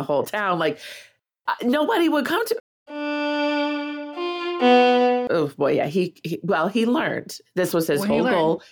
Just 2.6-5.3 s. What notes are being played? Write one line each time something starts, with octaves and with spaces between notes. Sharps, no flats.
D4
F4
B3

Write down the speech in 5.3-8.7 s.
Oh boy, yeah. He, he well, he learned. This was his Well, whole learned. goal.